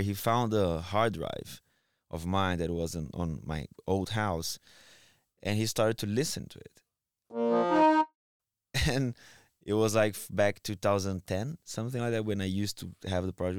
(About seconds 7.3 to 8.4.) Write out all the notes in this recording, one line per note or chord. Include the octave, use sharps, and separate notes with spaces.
A#2
F3
D#4